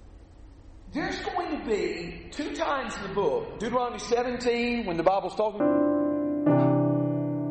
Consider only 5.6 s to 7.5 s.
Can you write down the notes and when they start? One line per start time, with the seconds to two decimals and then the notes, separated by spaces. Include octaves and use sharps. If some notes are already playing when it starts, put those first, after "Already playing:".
Already playing: C4 D4 E4 F4
6.46 C3 E3 D4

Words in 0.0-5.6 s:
There's going to be two times in the book, Deuteronomy 17 when the Bible's talking